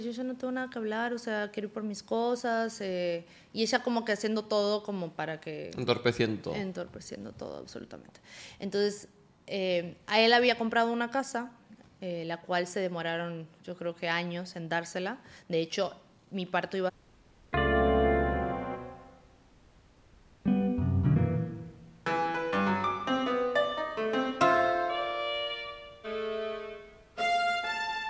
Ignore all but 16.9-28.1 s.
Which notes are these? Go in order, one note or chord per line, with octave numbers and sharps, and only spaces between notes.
C#2 B2 F#3 A3 C4 F4 D5
G3 B3
F#2 C3
F#2 B2 D3
A#2 E3 A#3
E3
B4
G2
F#3
D6
C4
B3
D5
D#4
A3
C4
D#4 F4 A4 C5 E5
A#4 D5
G#3 A3
F5
A5